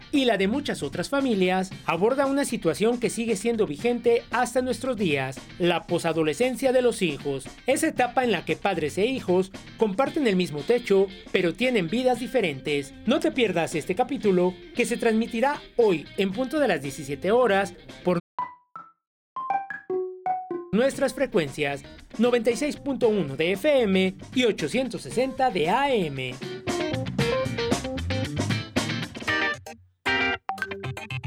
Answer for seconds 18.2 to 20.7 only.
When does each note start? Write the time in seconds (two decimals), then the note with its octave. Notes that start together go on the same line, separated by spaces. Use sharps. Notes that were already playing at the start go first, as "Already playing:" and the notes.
18.39 B5
18.76 E6
19.36 C6
19.50 G5
19.70 G#6
19.90 F#4
20.26 F#5
20.51 F4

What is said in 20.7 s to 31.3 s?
nuestras frecuencias 96.1 de FM y 860 de AM.